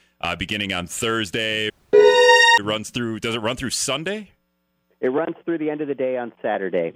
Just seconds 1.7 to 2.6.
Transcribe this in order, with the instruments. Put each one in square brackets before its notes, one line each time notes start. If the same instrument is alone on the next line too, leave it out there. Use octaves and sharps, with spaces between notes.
[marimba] G#4 [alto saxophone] B4 [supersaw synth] A#5 A#6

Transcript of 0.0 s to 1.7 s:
uh, beginning on Thursday.